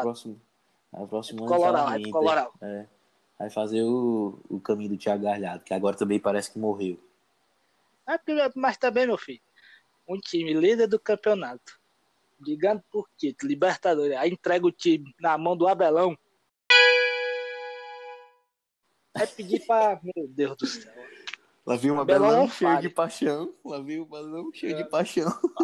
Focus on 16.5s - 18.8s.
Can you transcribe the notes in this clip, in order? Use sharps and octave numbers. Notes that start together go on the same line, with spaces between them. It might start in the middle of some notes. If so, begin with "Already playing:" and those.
B4 G#5 D7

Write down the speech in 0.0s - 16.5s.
Próximo, aí, próximo é Colorado, aí pro Colorado. É. Vai fazer o, o caminho do Thiago Galhardo, que agora também parece que morreu. É, mas também, meu filho, um time líder do campeonato, ligando por título, Libertadores, aí entrega o time na mão do Abelão,